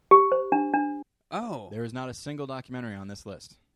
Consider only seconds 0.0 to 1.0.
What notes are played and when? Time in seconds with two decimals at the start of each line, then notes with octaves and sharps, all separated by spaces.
0.11 G4
0.32 C5
0.52 D4
0.74 D4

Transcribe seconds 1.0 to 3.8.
oh, There is not a single documentary on this list.